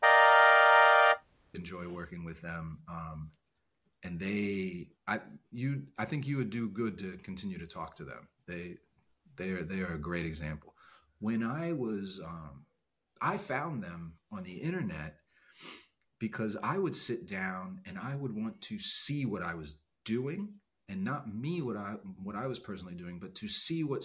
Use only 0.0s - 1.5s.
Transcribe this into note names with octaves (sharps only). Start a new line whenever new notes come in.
A#4 D5 D#5 F5 G5 A#5